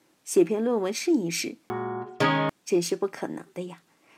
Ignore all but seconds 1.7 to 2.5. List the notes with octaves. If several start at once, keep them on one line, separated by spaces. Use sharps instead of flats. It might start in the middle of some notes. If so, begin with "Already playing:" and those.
Already playing: A#2 G#3 F#4
D#3 G#3 C#4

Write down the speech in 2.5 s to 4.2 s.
真是不可能的呀！